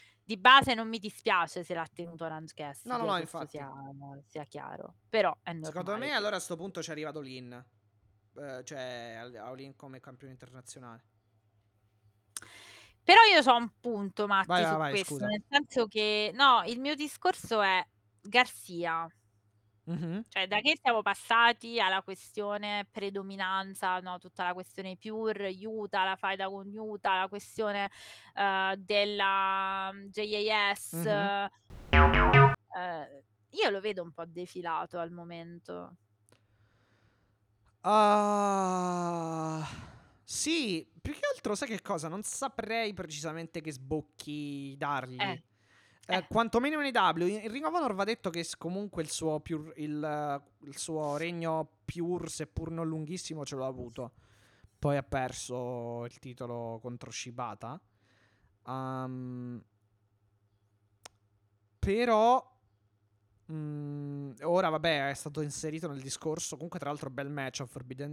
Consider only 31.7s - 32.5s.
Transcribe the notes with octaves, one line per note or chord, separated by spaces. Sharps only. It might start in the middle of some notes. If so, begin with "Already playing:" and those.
D#2
G1
C#3